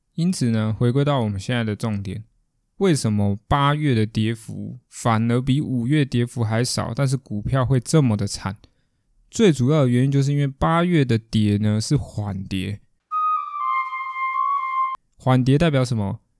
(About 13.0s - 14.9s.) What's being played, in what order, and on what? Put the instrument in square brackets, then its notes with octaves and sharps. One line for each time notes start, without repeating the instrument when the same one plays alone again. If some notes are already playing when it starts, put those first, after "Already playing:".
[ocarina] D#6
D6
C6
C6
C6
C#6
C6